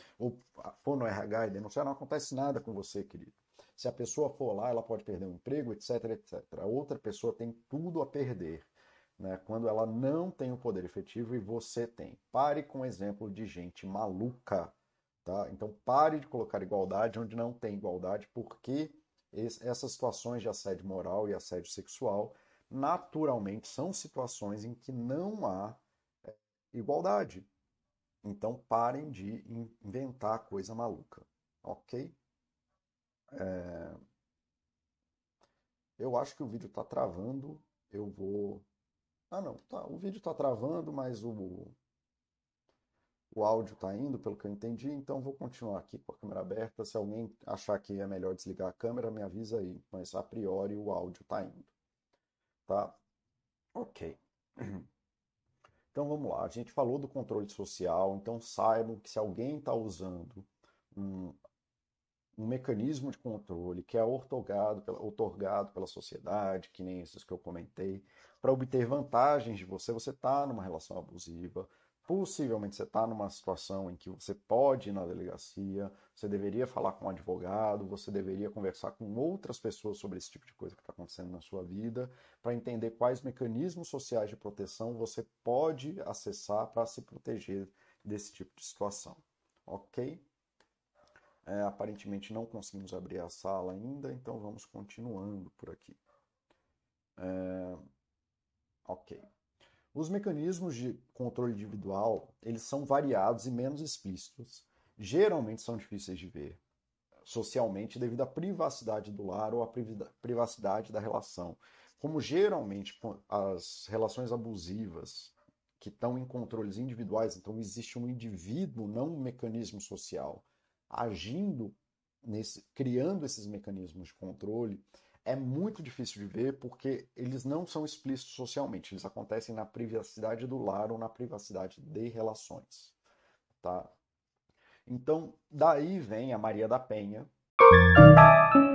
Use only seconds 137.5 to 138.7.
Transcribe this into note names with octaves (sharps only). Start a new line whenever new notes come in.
A#4 C5 C#6 D6
F2 G#6 A6
B1 D#3 D5 F5 F6
D#5 E5 G#5 A5 D6 D#6
C#4 E6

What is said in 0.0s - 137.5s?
ou for no RH e denunciar, não acontece nada com você, querido. Se a pessoa for lá, ela pode perder o um emprego, etc, etc. A outra pessoa tem tudo a perder né, quando ela não tem o poder efetivo e você tem. Pare com o exemplo de gente maluca. Tá? Então pare de colocar igualdade onde não tem igualdade, porque essas situações de assédio moral e assédio sexual naturalmente são situações em que não há igualdade. Então parem de inventar coisa maluca, ok? É... Eu acho que o vídeo está travando. Eu vou ah, não, tá. O vídeo está travando, mas o, o áudio está indo, pelo que eu entendi, então vou continuar aqui com a câmera aberta. Se alguém achar que é melhor desligar a câmera, me avisa aí, mas a priori o áudio está indo. Tá? Ok. Então vamos lá, a gente falou do controle social, então saibam que se alguém está usando um, um mecanismo de controle que é otorgado pela, otorgado pela sociedade, que nem esses que eu comentei, para obter vantagens de você, você está numa relação abusiva, possivelmente você está numa situação em que você pode ir na delegacia, você deveria falar com um advogado, você deveria conversar com outras pessoas sobre esse tipo de coisa que está acontecendo na sua vida, para entender quais mecanismos sociais de proteção você pode acessar para se proteger desse tipo de situação. Ok? É, aparentemente não conseguimos abrir a sala ainda, então vamos continuando por aqui. É, ok. Os mecanismos de controle individual, eles são variados e menos explícitos. Geralmente são difíceis de ver socialmente devido à privacidade do lar ou à privacidade da relação. Como geralmente as relações abusivas que estão em controles individuais, então existe um indivíduo, não um mecanismo social agindo, nesse, criando esses mecanismos de controle, é muito difícil de ver porque eles não são explícitos socialmente, eles acontecem na privacidade do lar ou na privacidade de relações. Tá? Então, daí vem a Maria da Penha,